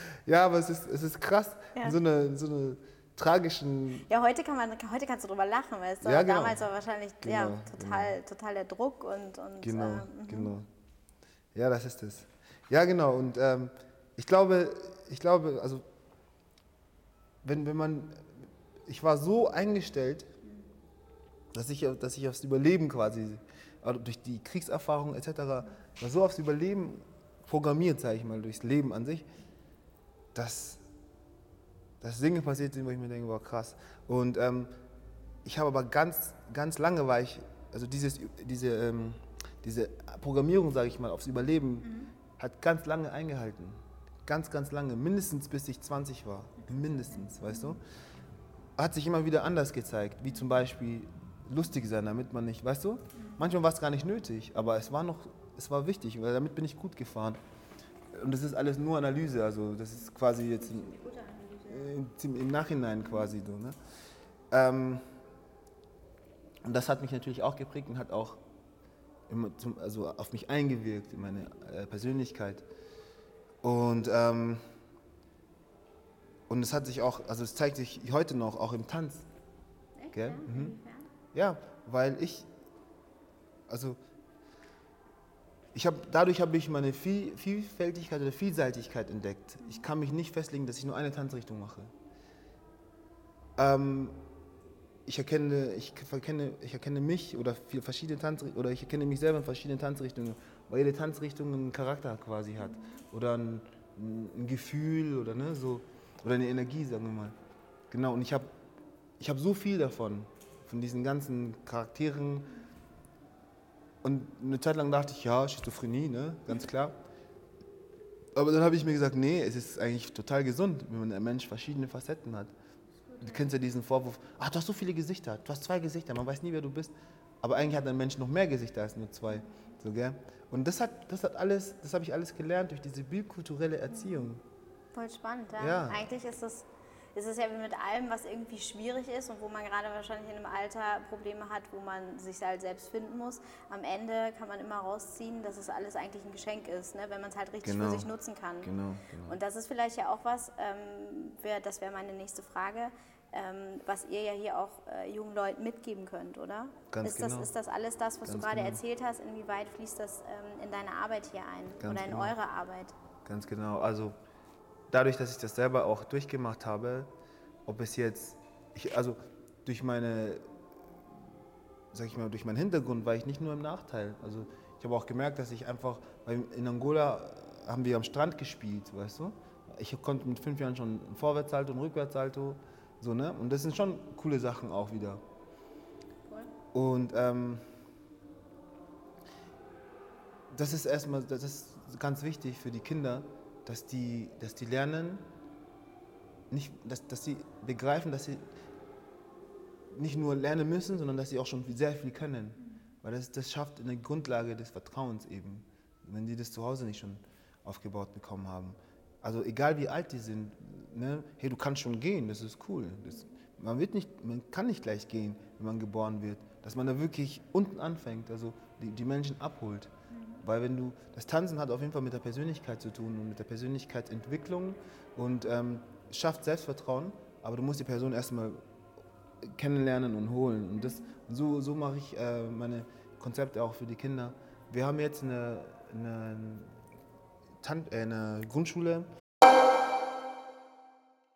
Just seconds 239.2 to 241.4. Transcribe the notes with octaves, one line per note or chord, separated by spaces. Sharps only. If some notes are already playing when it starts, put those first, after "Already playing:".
C4 G5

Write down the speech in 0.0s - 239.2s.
Ja, aber es ist, es ist krass, Ja. in so eine, in so eine tragischen ja, heute, kann man, heute kannst du drüber lachen, weißt du? Ja, genau. Damals war wahrscheinlich ja, Genau, total, total der Druck und, und Genau, ähm, genau. Ja, das ist es. Ja, genau. Und ähm, ich glaube, ich glaube, also wenn, wenn man, ich war so eingestellt, dass ich, dass ich aufs Überleben quasi, also durch die Kriegserfahrung etc., war so aufs Überleben programmiert, sage ich mal, durchs Leben an sich, dass, dass Dinge passiert sind, wo ich mir denke, wow, krass. Und ähm, ich habe aber ganz, ganz lange war ich, also dieses, diese, ähm, diese Programmierung, sage ich mal, aufs Überleben, hat ganz lange eingehalten. Ganz, ganz lange. Mindestens bis ich 20 war. Mindestens, weißt du? Hat sich immer wieder anders gezeigt. Wie zum Beispiel lustig sein, damit man nicht, weißt du? Manchmal war es gar nicht nötig, aber es war noch, es war wichtig, weil damit bin ich gut gefahren. Und das ist alles nur Analyse, also das ist quasi jetzt im, im, Nachhinein quasi so. Ne? Ähm, und das hat mich natürlich auch geprägt und hat auch zum, also auf mich eingewirkt, in meine äh, Persönlichkeit. Und, ähm, und es hat sich auch, also es zeigt sich heute noch, auch im Tanz. Echt? Gell? Ja? Mhm. Ja, weil ich, also ich habe, dadurch habe ich meine Viel, Vielfältigkeit oder Vielseitigkeit entdeckt. Ich kann mich nicht festlegen, dass ich nur eine Tanzrichtung mache. Ähm, ich erkenne, ich verkenne, ich erkenne mich oder verschiedene Tanz oder ich erkenne mich selber in verschiedenen Tanzrichtungen, weil jede Tanzrichtung einen Charakter quasi hat oder ein, ein Gefühl oder ne, so oder eine Energie, sagen wir mal. Genau. Und ich habe, ich habe so viel davon, von diesen ganzen Charakteren. Und eine Zeit lang dachte ich, ja, Schizophrenie, ne, ganz klar. Aber dann habe ich mir gesagt, nee, es ist eigentlich total gesund, wenn ein Mensch verschiedene Facetten hat. Du kennst ja diesen Vorwurf, ach, du hast so viele Gesichter, du hast zwei Gesichter, man weiß nie, wer du bist. Aber eigentlich hat ein Mensch noch mehr Gesichter als nur zwei. So, gell? Und das hat, das hat das habe ich alles gelernt durch diese bikulturelle Erziehung. Voll spannend, ja. Ja. Eigentlich ist es, ist es ja wie mit allem, was irgendwie schwierig ist und wo man gerade wahrscheinlich in einem Alter Probleme hat, wo man sich halt selbst finden muss. Am Ende kann man immer rausziehen, dass es alles eigentlich ein Geschenk ist, ne? wenn man es halt richtig Genau. für sich nutzen kann. Genau, genau. Und das ist vielleicht ja auch was, ähm, wär, das wäre meine nächste Frage, ähm, was ihr ja hier auch äh, jungen Leuten mitgeben könnt, oder? Ganz ist, das, genau. ist das alles das, was du Ganz gerade genau. erzählt hast? Inwieweit fließt das ähm, in deine Arbeit hier ein Ganz oder in genau. eure Arbeit? Ganz genau. Also dadurch, dass ich das selber auch durchgemacht habe, ob es jetzt, ich, also durch meine, sag ich mal, durch meinen Hintergrund war ich nicht nur im Nachteil. Also ich habe auch gemerkt, dass ich einfach, weil in Angola haben wir am Strand gespielt, weißt du? Ich konnte mit fünf Jahren schon ein Vorwärtssalto und Rückwärtssalto, so ne? Und das sind schon coole Sachen auch wieder. Und ähm, das ist erstmal, das ist ganz wichtig für die Kinder, dass die, dass die lernen, nicht, dass, dass sie begreifen, dass sie nicht nur lernen müssen, sondern dass sie auch schon sehr viel können. Weil das, das schafft eine Grundlage des Vertrauens eben, wenn die das zu Hause nicht schon aufgebaut bekommen haben. Also egal wie alt die sind, ne? hey, du kannst schon gehen, das ist cool. Das, man, wird nicht, man kann nicht gleich gehen, wenn man geboren wird. Dass man da wirklich unten anfängt, also die, die Menschen abholt. Weil wenn du, das Tanzen hat auf jeden Fall mit der Persönlichkeit zu tun und mit der Persönlichkeitsentwicklung und ähm, schafft Selbstvertrauen, aber du musst die Person erstmal kennenlernen und holen. Und, das, so, so mache ich äh, meine Konzepte auch für die Kinder. Wir haben jetzt eine, eine, Tan äh, eine Grundschule,